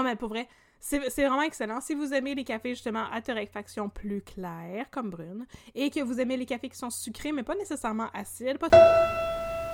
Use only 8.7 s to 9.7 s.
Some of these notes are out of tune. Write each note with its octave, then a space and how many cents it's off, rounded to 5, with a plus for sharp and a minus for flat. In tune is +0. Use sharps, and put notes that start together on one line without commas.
E5 +10